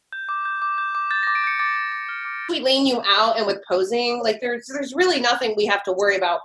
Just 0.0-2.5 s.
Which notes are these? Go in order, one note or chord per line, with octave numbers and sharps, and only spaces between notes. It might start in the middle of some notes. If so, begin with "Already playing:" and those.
G6
D6
G6
D6
G6
D6
G6 A6
A#6
D6
D7
G6 C#7
D6 A6
G6
D6
F6
D6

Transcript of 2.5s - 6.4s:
we lean you out and with posing, like there's there's really nothing we have to worry about